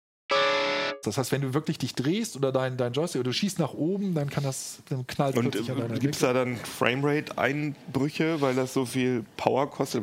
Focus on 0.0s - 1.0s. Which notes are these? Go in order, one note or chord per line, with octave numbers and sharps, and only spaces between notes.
D4 E4 G#4 C#5 D6